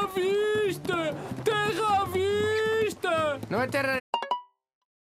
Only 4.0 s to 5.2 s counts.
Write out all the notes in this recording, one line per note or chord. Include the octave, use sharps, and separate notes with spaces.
A#5
C#5
B5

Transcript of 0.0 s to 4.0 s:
à vista! Terra à vista! Não é terra